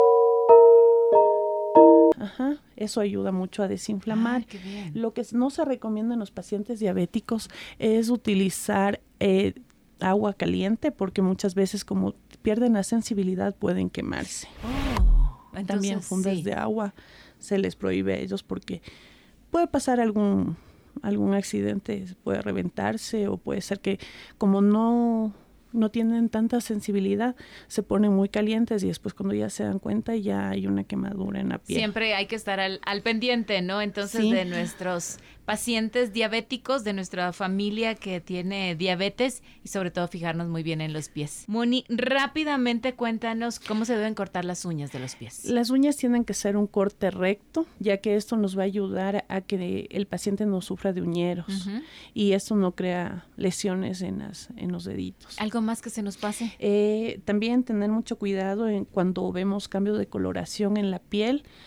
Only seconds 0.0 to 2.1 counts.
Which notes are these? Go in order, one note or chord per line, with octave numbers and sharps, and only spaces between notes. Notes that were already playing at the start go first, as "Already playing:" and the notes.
Already playing: A#4 C#5 F#5 B5
A#4 E5 A#5
G#4 D#5 A#5
E4 A#4 D#5 A#5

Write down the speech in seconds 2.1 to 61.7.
Ajá, eso ayuda mucho a desinflamar. Ay, qué bien. Lo que no se recomienda en los pacientes diabéticos es utilizar eh, agua caliente porque muchas veces como pierden la sensibilidad pueden quemarse. Oh, entonces, También fundas sí. de agua se les prohíbe a ellos porque puede pasar algún algún accidente, puede reventarse o puede ser que como no no tienen tanta sensibilidad, se ponen muy calientes y después cuando ya se dan cuenta ya hay una quemadura en la piel. Siempre hay que estar al, al pendiente, ¿no? Entonces, Sí. de nuestros pacientes diabéticos, de nuestra familia que tiene diabetes y sobre todo fijarnos muy bien en los pies. Moni, rápidamente cuéntanos cómo se deben cortar las uñas de los pies. Las uñas tienen que ser un corte recto, ya que esto nos va a ayudar a que el paciente no sufra de uñeros y esto no crea lesiones en, las, en los deditos. ¿Algo más que se nos pase? Eh, también tener mucho cuidado en cuando vemos cambios de coloración en la piel.